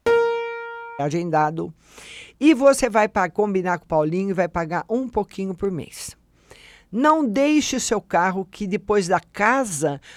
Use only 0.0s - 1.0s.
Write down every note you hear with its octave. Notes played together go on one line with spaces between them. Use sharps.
A#4